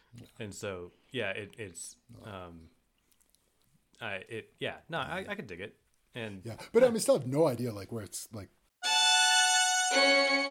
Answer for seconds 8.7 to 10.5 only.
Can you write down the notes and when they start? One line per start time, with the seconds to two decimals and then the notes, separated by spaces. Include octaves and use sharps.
8.84 F#5 A5
9.91 C#4 C#7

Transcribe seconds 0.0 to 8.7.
And so, yeah, it, it's, um, I it yeah, no, I, I could dig it. And yeah, but I mean, still have no idea like where it's like.